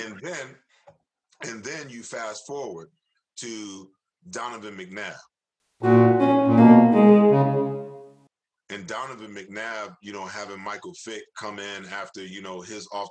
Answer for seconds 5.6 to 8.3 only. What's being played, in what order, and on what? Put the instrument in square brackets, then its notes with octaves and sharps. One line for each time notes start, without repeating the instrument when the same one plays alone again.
[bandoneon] A#2 [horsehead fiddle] F#4
[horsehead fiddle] C#4
[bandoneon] A#2
[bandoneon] B2 [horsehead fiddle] A#3
[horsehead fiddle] G#3
[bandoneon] C#3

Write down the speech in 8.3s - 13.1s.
And Donovan McNabb, you know, having Michael Vick come in after, you know, his off